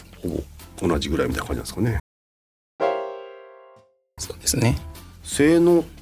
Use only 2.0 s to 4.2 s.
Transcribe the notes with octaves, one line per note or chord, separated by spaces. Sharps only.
G4 A#4 C5 C#5 E5 F5